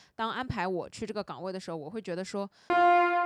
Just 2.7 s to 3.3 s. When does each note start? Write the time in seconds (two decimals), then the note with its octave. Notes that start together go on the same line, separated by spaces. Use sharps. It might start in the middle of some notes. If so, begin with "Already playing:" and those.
Already playing: F4